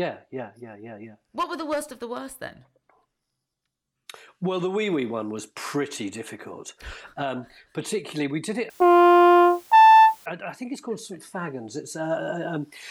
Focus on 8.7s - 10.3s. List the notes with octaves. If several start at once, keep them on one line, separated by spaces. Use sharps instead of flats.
F4
A5